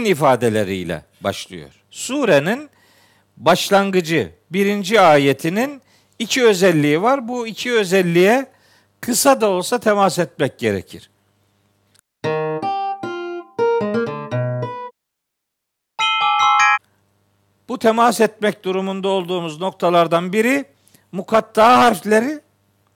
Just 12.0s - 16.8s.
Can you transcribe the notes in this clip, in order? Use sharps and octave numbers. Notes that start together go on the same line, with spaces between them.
D#3
G4
F4
A#4
G#3
A#3
D3
B2
B4
A5 E6 C7 D#7 F#7 G7
G#5 D6 E6
G#5 C6 C#6 E6 C7
C6 D#6 G#6 A#6 D7 D#7